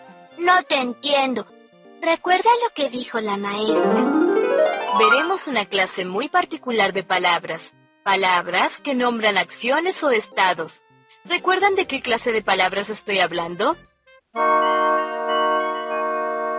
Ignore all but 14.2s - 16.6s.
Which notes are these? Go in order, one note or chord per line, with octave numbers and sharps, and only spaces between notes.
A#3 D#4 F#4 C#6
B5
C6
A#5
B5
C#6
B5
G#5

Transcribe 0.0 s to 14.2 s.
No te entiendo. Recuerda lo que dijo la maestra. Veremos una clase muy particular de palabras. Palabras que nombran acciones o estados. ¿Recuerdan de qué clase de palabras estoy hablando?